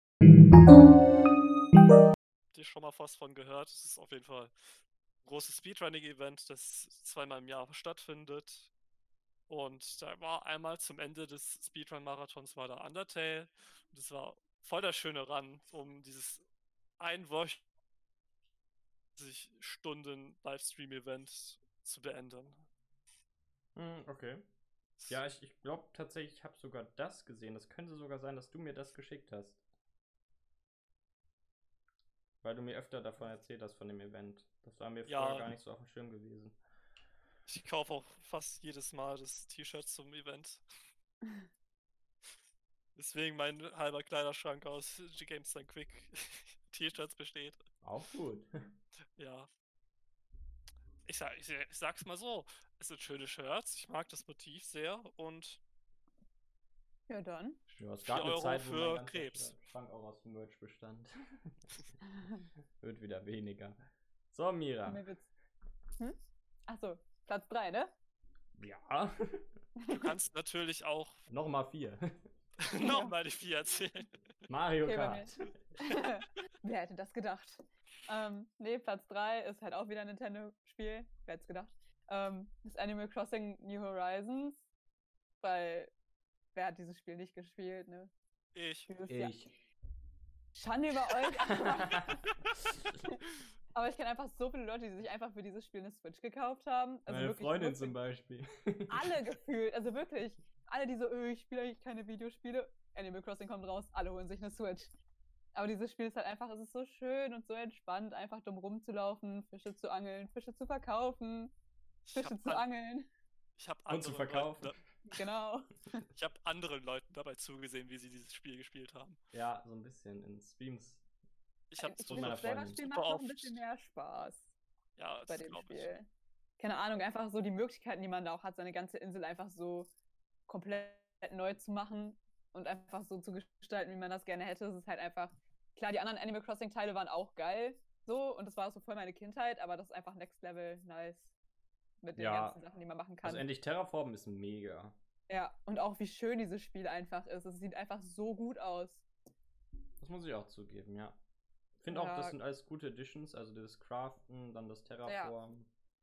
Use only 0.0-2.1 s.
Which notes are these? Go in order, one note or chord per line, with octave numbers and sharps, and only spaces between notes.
A2 D#3 E3 G3
E2 G#2 E3 F4 G#5 A#5
C#4 D4 C5 D5 F#5
D#6
E3 G3 G5
A#4 D5 D#5